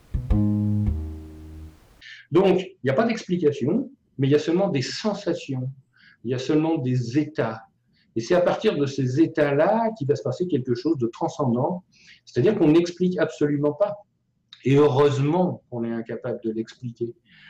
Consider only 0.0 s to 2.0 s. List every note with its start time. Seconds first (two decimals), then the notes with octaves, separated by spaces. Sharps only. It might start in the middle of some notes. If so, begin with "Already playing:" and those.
0.14 B2
0.30 G#2
0.86 D#2